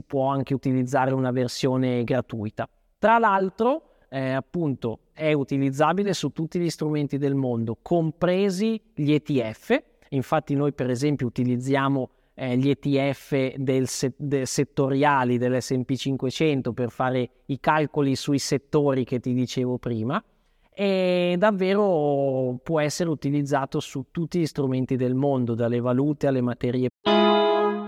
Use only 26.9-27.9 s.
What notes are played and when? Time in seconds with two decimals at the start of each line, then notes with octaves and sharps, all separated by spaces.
27.06 G#3 E4 F4 G#4 D#6